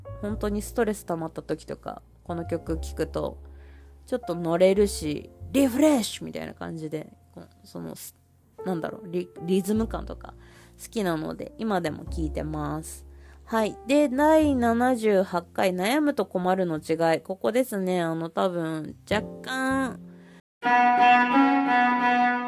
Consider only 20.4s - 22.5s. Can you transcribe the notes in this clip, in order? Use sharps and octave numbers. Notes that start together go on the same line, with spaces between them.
B3
B3
C#4
B3
B3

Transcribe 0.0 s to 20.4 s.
本当にストレス溜まった時とか、この曲聴くと、ちょっと乗れるし、リフレッシュみたいな感じで、その、なんだろうリ、リズム感とか好きなので、今でも聴いてます。はい。で、第78回悩むと困るの違い。ここですね。あの、多分、若干、